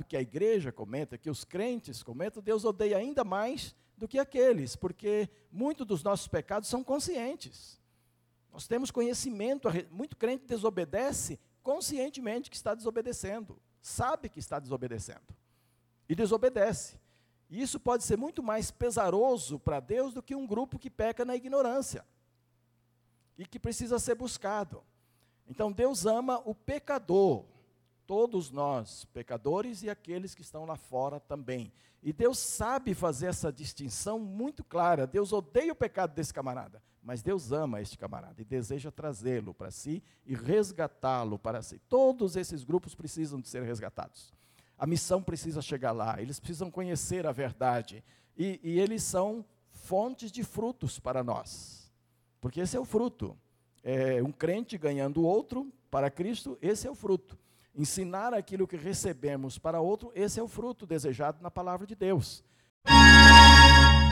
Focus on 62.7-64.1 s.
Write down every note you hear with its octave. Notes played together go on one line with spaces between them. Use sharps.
D2 C#3 C#4 A#5 G#6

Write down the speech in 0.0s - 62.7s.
que a igreja cometa, que os crentes cometam, Deus odeia ainda mais do que aqueles, porque muitos dos nossos pecados são conscientes. Nós temos conhecimento, muito crente desobedece conscientemente que está desobedecendo, sabe que está desobedecendo e desobedece. E isso pode ser muito mais pesaroso para Deus do que um grupo que peca na ignorância e que precisa ser buscado. Então Deus ama o pecador, todos nós, pecadores e aqueles que estão lá fora também. E Deus sabe fazer essa distinção muito clara. Deus odeia o pecado desse camarada, mas Deus ama este camarada e deseja trazê-lo para si e resgatá-lo para si. Todos esses grupos precisam de ser resgatados. A missão precisa chegar lá, eles precisam conhecer a verdade. E, e eles são fontes de frutos para nós. Porque esse é o fruto. É um crente ganhando o outro para Cristo, esse é o fruto. Ensinar aquilo que recebemos para outro, esse é o fruto desejado na palavra de Deus.